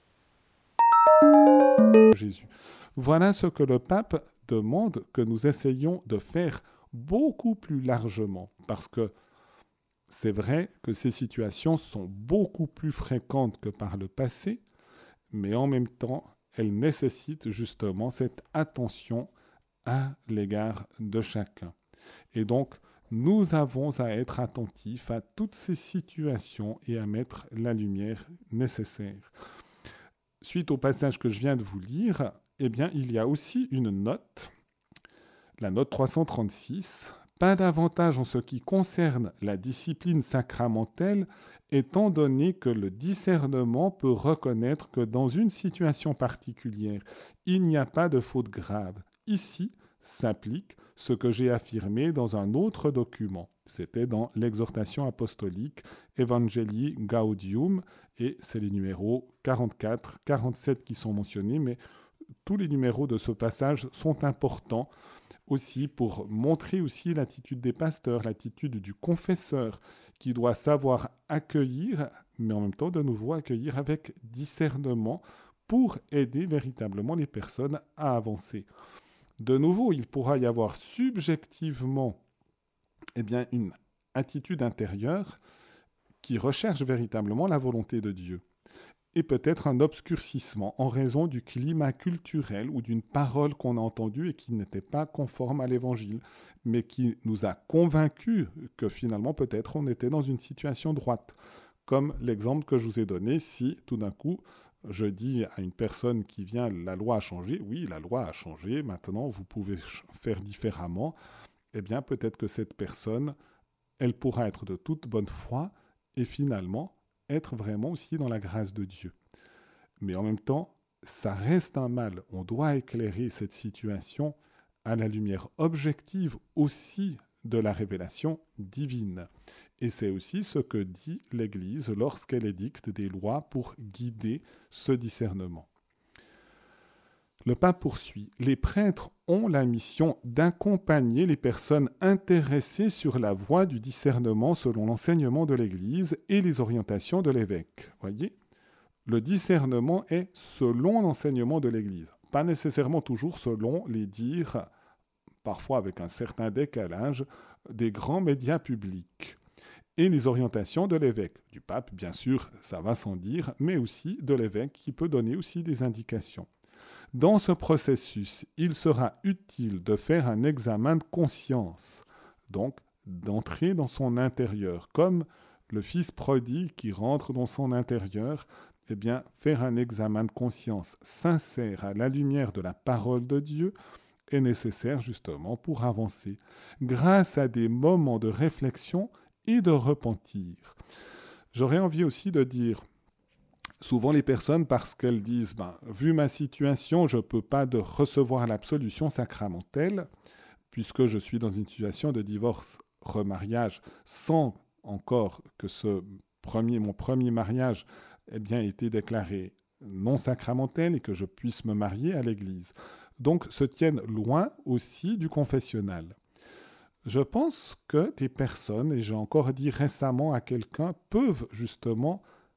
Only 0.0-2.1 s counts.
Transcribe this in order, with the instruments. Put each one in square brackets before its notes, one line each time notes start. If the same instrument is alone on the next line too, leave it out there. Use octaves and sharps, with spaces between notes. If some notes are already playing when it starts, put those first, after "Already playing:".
[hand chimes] A#5
E6
D#5
D4
G#5
C5
C#5
A3
A4